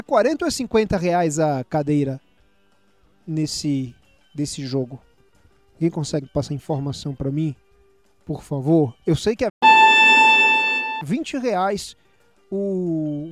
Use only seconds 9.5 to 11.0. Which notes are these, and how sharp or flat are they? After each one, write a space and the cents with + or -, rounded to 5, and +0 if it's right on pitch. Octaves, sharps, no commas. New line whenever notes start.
A5 +5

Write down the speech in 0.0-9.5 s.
40 ou é 50 reais a cadeira nesse desse jogo? Alguém consegue passar informação pra mim? Por favor. Eu sei que é